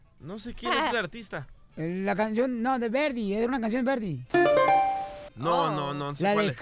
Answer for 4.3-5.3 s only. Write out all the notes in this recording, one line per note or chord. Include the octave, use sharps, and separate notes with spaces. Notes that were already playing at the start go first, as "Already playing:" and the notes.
F4
D5
C5
G5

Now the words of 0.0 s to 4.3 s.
No sé quién es el artista. La canción, no, de Verdi, era una canción de Verdi.